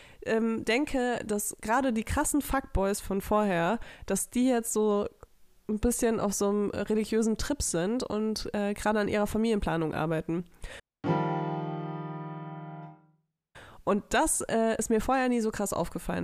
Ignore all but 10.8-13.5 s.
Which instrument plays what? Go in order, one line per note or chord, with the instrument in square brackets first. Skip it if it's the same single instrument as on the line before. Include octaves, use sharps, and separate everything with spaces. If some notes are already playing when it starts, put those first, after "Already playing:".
[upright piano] D#3 F3 G3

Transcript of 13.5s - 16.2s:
Und das äh, ist mir vorher nie so krass aufgefallen.